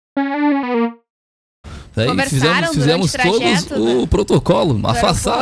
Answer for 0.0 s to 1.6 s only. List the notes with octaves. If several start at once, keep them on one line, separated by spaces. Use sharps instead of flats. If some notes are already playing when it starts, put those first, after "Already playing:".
C#4
D4
C#4
B3
A#3